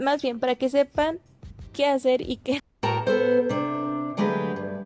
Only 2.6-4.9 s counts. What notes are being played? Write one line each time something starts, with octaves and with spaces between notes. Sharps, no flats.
A2 F#4 A#4 G5 A5 A#5
B3 A4 C5
C3 D4
D3 F#3 G#3 A3 G4 B4
G2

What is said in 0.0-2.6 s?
más bien para que sepan qué hacer y qué